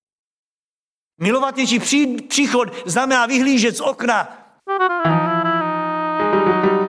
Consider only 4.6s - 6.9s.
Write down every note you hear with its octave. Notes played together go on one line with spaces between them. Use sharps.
G4
F#4
F4
E3 E4
F3 D#4
E4
E4
D#4
G#3
G3
F#3
G3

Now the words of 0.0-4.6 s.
Milovat něčí pří, příchod znamená vyhlížet z okna.